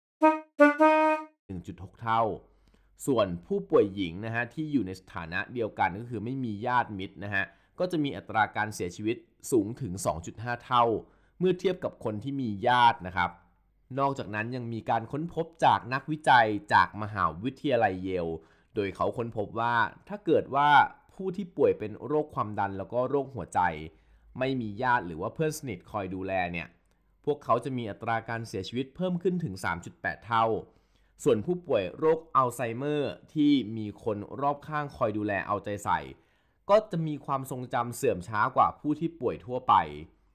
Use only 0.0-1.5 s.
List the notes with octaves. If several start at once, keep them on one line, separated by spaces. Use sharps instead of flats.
D#4
D4
D#4